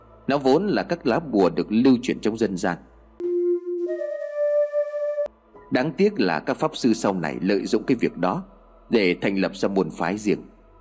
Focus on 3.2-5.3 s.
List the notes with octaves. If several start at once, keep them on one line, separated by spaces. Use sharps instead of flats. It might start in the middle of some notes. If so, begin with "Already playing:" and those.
Already playing: F4
F4
D#5
D5
D#5
D5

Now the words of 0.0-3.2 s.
Nó vốn là các lá bùa được lưu truyền trong dân gian.